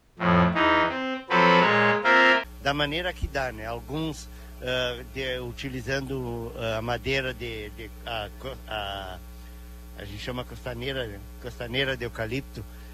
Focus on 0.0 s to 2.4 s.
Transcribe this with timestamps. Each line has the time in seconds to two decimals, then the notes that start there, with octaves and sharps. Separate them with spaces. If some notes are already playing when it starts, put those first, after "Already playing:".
0.19 F2 A2
0.54 E2 E3 D#4
0.89 C4
1.30 F3 F#3 C4 A4 B4
1.60 A#2 G#3 C#5
2.04 A#3 C4 F4 A#4 E5